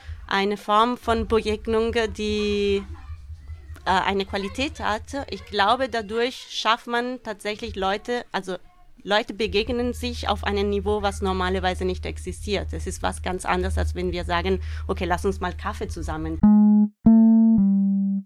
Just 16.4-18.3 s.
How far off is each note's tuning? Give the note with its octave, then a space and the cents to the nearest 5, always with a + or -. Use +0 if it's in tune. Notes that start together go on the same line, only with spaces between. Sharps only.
G#3 +20
A3 +35
G3 +5